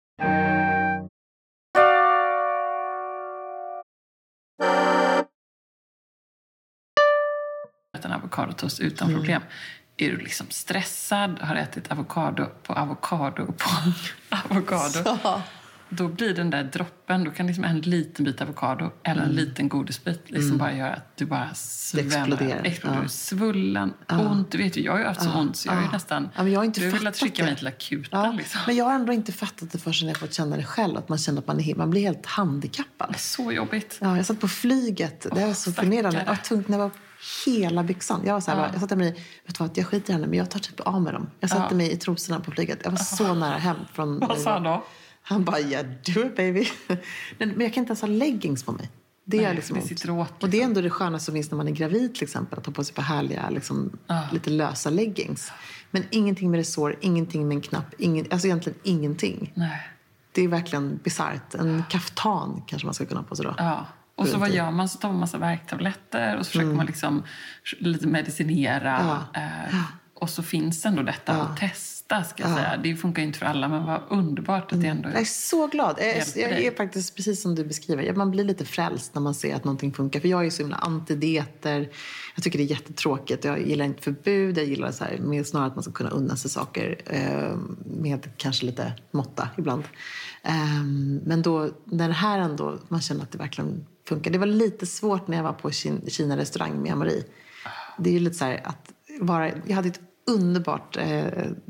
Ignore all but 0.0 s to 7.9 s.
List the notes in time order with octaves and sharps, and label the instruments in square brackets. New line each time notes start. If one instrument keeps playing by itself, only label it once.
[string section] F#2 D#3 F#3 [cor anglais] G5
[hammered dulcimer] F#4 D5 F5
[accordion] F#3 C4 D4 A#4 D5 G6
[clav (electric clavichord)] D5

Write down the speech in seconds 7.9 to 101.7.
äta en avokadotoast utan problem. Är du liksom stressad, har ätit avokado på avokado på avokado. Då blir den där droppen, då kan liksom en liten bit avokado eller en liten godisbit liksom bara göra att du bara svämmar. exploderar. Ja. Svullen, ont. Du vet ju, jag har ju haft så ont så jag ju nästan... Ja, men jag har inte du har velat skicka mig det. till akuten Ja, liksom. Men jag har ändå inte fattat det förrän jag fått känna det själv. Att man känner att man, är, man blir helt handikappad. Så jobbigt. Ja, jag satt på flyget. Det var så stackare. förnedrande. Var tvungen när jag var hela byxan. Jag var så här, Ja. jag satte mig i, vet du vad, jag skiter i henne men jag tar typ av mig dem. Jag satte Ja. mig i trosorna på flyget. Jag var så nära hem. Från, Vad sa han då? Han bara, yeah do it baby. men jag kan inte ens ha leggings på mig. Det Nej, är liksom det sitter åt, Och det är liksom. ändå det skönaste som finns när man är gravid till exempel. Att ha på sig på härliga, liksom, Ja. lite lösa leggings. Men ingenting med resår, ingenting med en knapp. Ingen, alltså egentligen ingenting. Nej. Det är verkligen bisarrt. En kaftan kanske man ska kunna ha på sig då. Ja. Och så vad gör man? Så tar man massa värktabletter och så försöker man liksom lite medicinera. Mm. Ja. Eh, och så finns ändå detta Ja. att testa, ska jag Ja. säga. Det funkar ju inte för alla, men vad underbart att det ändå Jag är så glad. Jag, är- jag är faktiskt precis som du beskriver. Man blir lite frälst när man ser att någonting funkar. För jag är så himla antidieter. Jag tycker det är jättetråkigt. Jag gillar inte förbud. Jag gillar så här, mer snarare att man ska kunna unna sig saker eh, med kanske lite måtta ibland. Eh, men då, när det här ändå, man känner att det verkligen funkar. Det var lite svårt när jag var på Kin- Kina-restaurang med Marie. Det är ju lite så här att vara, jag hade ett underbart eh,